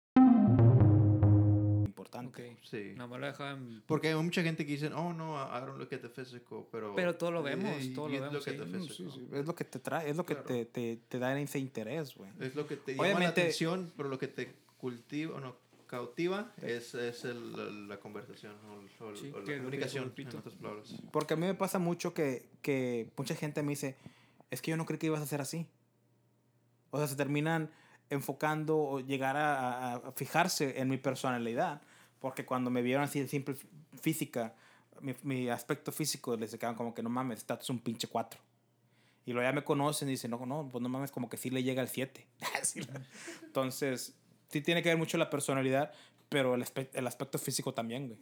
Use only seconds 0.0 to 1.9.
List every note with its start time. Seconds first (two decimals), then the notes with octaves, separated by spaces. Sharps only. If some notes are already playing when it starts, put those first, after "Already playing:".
0.16 C4
0.27 A#3
0.38 G#3
0.48 A#2
0.58 A#2
0.70 C3
0.80 G#2
1.22 G#2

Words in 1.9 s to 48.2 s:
importante. Sí. Nada más lo dejan... Porque hay mucha gente que dice, oh no, I don't look at the physical, pero... Pero todo lo vemos, Eh, todo lo vemos, sí. Sí, sí, Es lo que te trae, es lo que Claro. te, te, te da ese interés, güey. Es lo que te llama la Obviamente- atención, pero lo que te cultiva, o no, cautiva es, es el- la, la conversación o, o- Sí, o la que que comunicación, en otras palabras. Porque a mí me pasa mucho que, que mucha gente me dice, es que yo no creí que ibas a ser así. O sea, se terminan enfocando o llegar a, a- a fijarse en mi personalidad. Porque cuando me vieron así de simple fí- física, mi, mi aspecto físico, les quedaban como que no mames, estás un pinche 4. Y luego ya me conocen y dicen, no, no, pues no mames, como que sí le llega al 7. Así la- Entonces, sí tiene que ver mucho la personalidad, pero el, aspe- el aspecto físico también, güey.